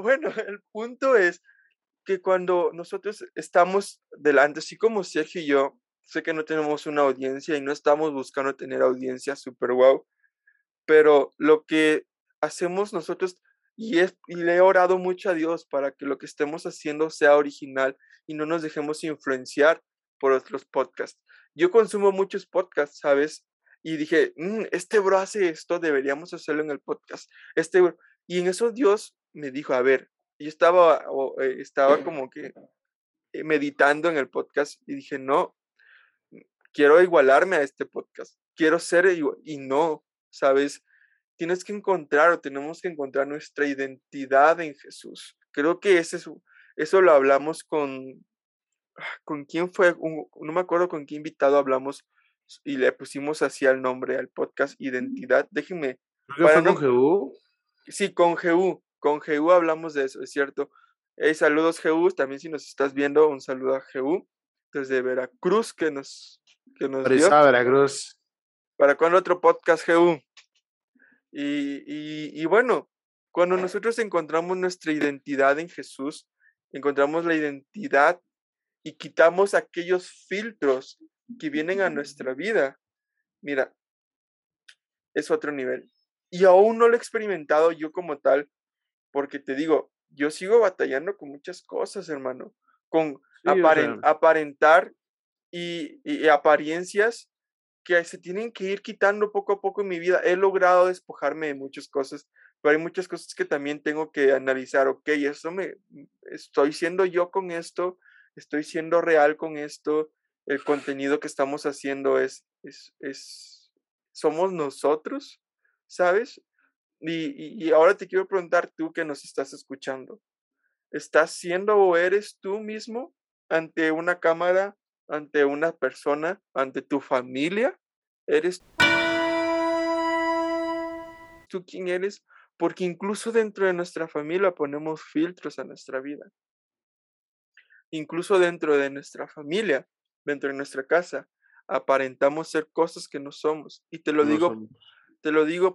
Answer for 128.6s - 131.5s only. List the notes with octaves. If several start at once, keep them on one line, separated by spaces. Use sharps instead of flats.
E4 A#4 D5 B5 F#6